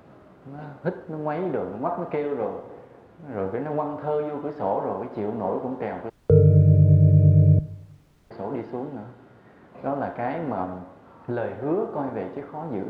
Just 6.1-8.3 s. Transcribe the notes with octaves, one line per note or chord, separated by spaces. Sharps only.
G2 D3 D#3